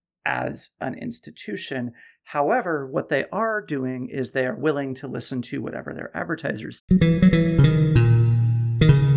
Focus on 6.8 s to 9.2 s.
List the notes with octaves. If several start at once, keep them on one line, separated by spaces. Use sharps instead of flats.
F#3
E3
F#3
E3
C#3
D#3
A#2
D#3
C#3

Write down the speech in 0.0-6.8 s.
as an institution. However, what they are doing is they are willing to listen to whatever their advertisers